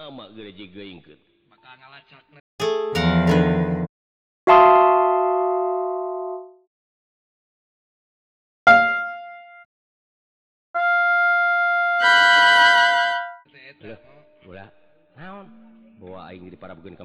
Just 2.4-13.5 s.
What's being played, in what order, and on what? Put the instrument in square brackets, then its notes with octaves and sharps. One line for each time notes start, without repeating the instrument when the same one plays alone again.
[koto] A3 G#4
[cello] E2 F3 [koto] A#4 F5 F#5
[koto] D3 D#3 B4
[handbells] F#4 E5 F5 A5 C6 D#6
[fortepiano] F5
[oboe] F5
[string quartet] B5 F#6 G6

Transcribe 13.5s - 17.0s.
naon? Di para bukan ke